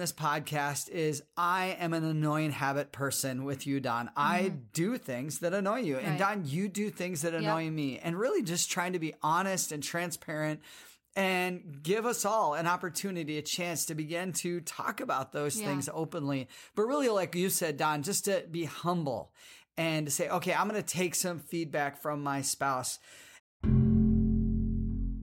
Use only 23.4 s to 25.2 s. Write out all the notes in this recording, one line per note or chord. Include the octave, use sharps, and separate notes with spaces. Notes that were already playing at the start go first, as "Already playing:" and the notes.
F1 F#2